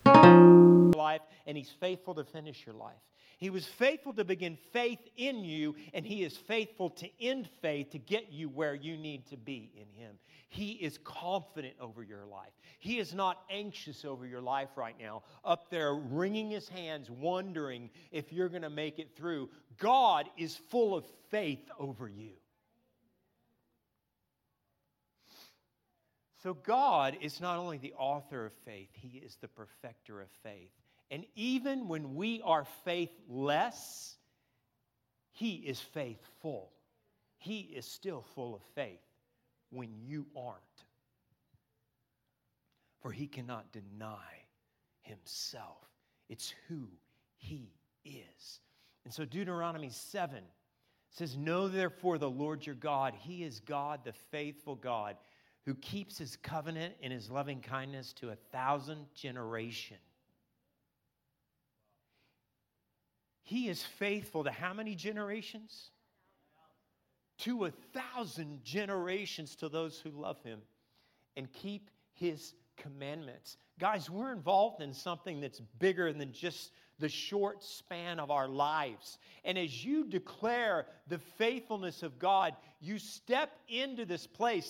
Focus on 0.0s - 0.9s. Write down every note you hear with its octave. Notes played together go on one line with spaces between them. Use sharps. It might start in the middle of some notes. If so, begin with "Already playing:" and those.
C#4
D#4
F3